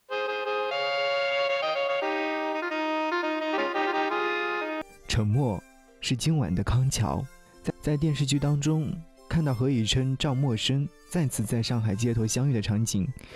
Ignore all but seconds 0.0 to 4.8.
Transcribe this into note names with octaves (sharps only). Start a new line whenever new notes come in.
G#4 C5
G#4 C5
G#4 C5
C#5 F5
C#5 F5
D#5 G5
C#5 F5
C#5 F5
D#4 G4
D#4
F4
D#4
F4
D#4
D#4
G4
G#3 C#4 F4
D#4 G4
F4
D#4 G4
F4 G#4
D#4